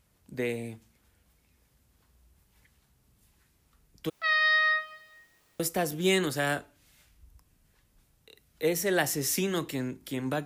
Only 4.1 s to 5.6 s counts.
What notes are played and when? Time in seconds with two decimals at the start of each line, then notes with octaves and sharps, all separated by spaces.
4.23 D#5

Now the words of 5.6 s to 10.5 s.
estás bien, o sea, es el asesino quien, quien va a